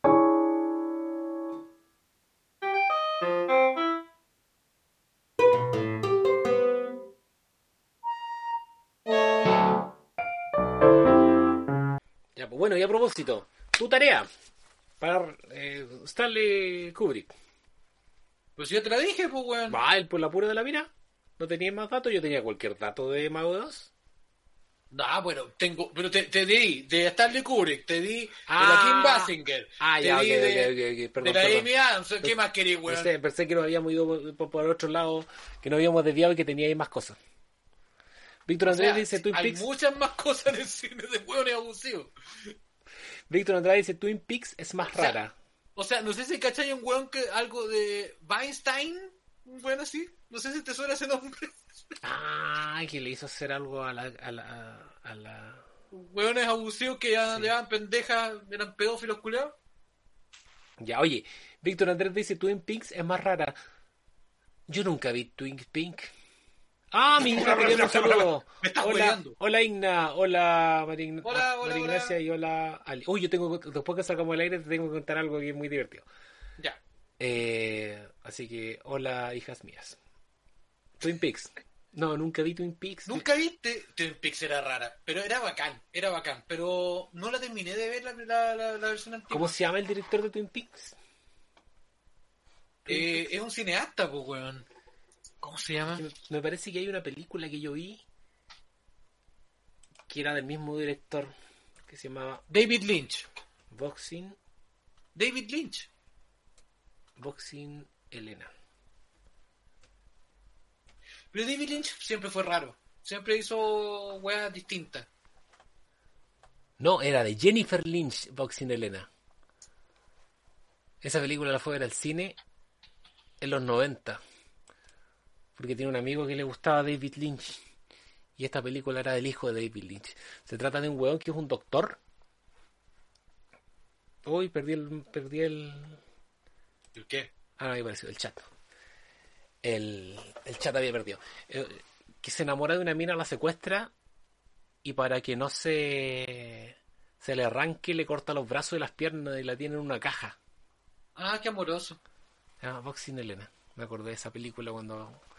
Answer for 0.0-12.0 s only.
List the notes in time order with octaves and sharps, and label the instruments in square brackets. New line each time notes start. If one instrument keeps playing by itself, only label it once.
[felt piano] D4 E4 G#4 C#5 G#5 C#6
[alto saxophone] G4
G5
D#5
F3
C4
E4
[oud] B4
B2
A2
G4
C5
B3
[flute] A#5
[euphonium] A3 [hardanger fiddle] C#5 D#5
[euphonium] D2 [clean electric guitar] F#3 A3 A4
[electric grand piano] F5 D7
B1 D5
D3 D4 E4 A4 C5 D5
F2 C4 E4 G4
C#3